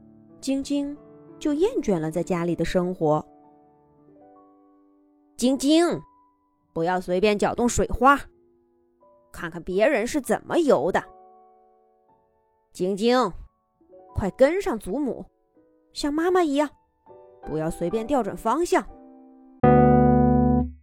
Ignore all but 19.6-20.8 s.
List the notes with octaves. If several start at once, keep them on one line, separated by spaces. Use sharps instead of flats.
D2 B3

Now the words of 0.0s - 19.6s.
晶晶就厌倦了在家里的生活。晶晶，不要随便搅动水花，看看别人是怎么游的。晶晶。快跟上祖母，像妈妈一样，不要随便调转方向。